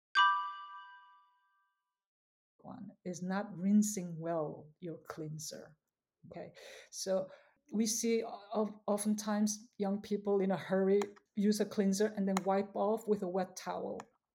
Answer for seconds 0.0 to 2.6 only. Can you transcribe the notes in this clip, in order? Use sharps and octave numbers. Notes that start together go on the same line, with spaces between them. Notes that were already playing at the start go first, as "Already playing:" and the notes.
B5 D6 G6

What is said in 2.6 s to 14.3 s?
one, is not rinsing well your cleanser. Okay, so we see oftentimes young people in a hurry use a cleanser and then wipe off with a wet towel